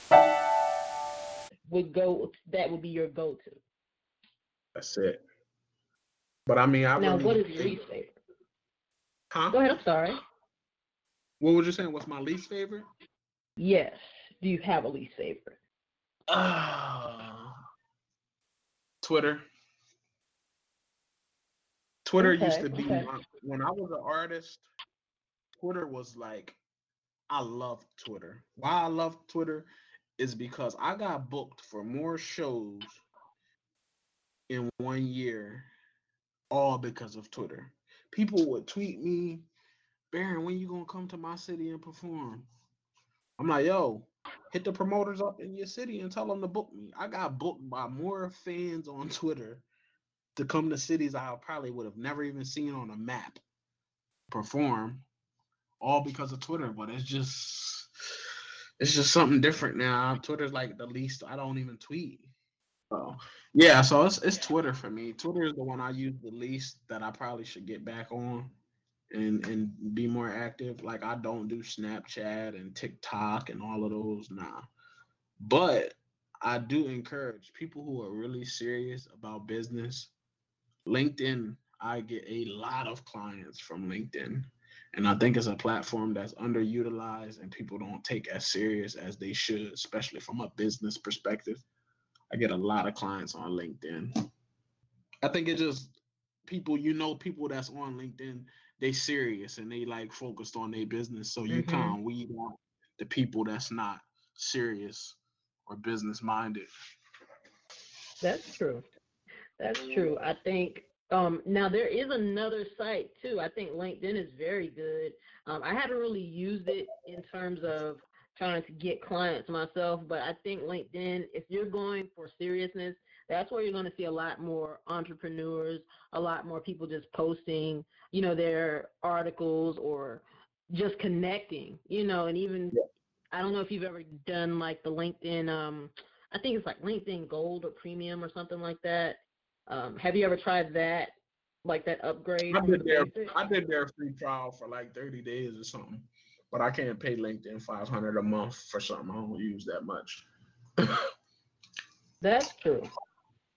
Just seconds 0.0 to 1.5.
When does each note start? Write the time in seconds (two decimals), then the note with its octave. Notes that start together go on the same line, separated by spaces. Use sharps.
0.11 D5 E5 F#5 G5 A5